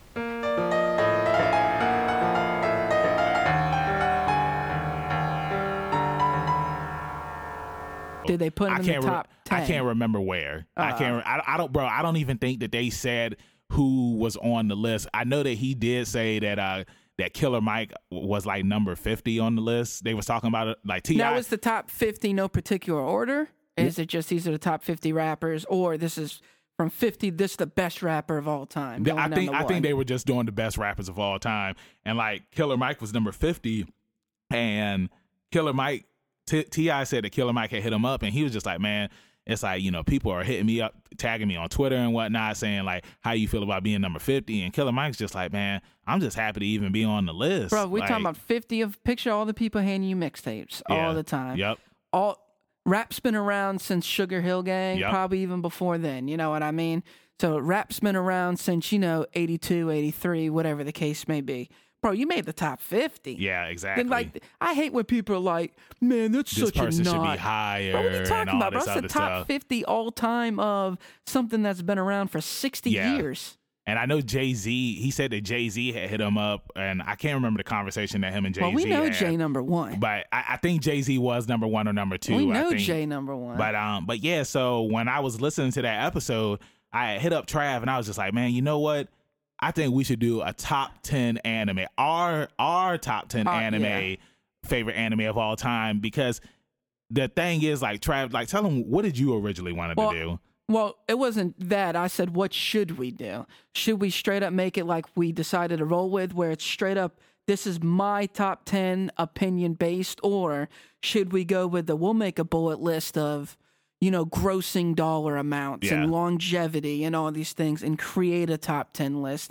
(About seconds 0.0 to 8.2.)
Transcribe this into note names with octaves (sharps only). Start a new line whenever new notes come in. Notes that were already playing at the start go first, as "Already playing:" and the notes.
A#3
D5
F3
D#5
A2 D#5
E5
F5
A#1 E5
G#5
A#3 F#5
F#5
F3
F5
A2 E5
D#5
A#1
F5
F#5
F5
D#2 F#5
G5
G3
F#5
D3 G#5
D#2
D#2
G3
D3 A#5
B5
D#2
B5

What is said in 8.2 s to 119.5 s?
did they put him I in the can't top I can't remember where. I can't. Uh-uh. I, I don't, bro. I don't even think that they said who was on the list. I know that he did say that. uh that Killer Mike was like number fifty on the list. They was talking about it like Ti. Now, is the top 50 no particular order? Is it just these are the top 50 rappers, or this is from 50, this is the best rapper of all time? I think I think they were just doing the best rappers of all time, and like Killer Mike was number fifty, and Killer Mike T.I. said that Killer Mike had hit him up, and he was just like, man. It's like you know, people are hitting me up, tagging me on Twitter and whatnot, saying like, "How you feel about being number 50? And Killer Mike's just like, "Man, I'm just happy to even be on the list." Bro, we like, talking about 50 of picture all the people handing you mixtapes yeah, all the time. Yep. all rap's been around since Sugar Hill Gang, Yep. probably even before then. You know what I mean? So rap's been around since, you know, 82, 83, whatever the case may be. Bro, you made the top 50. Yeah, exactly. And like, I hate when people are like, man, that's this such a person should be higher. Bro, what are you talking about, bro? That's the top stuff. 50 all time of something that's been around for 60 Yeah. years. And I know Jay Z. He said that Jay Z had hit him up, and I can't remember the conversation that him and Jay Z. Well, we know had. Jay number one. but I, I think Jay Z was number one or number two. we I know think. Jay number one. But um, but yeah. So when I was listening to that episode, I hit up Trav, and I was just like, man, you know what? I think we should do a top ten anime, our our top ten Uh, anime yeah. favorite anime of all time, because the thing is, like Trav, like tell them what did you originally wanted Well, to do? Well, it wasn't that. I said, what should we do? Should we straight up make it like we decided to roll with, where it's straight up, this is my top 10 opinion based, or should we go with the, we'll make a bullet list of, you know, grossing dollar amounts Yeah. and longevity and all these things and create a top 10 list?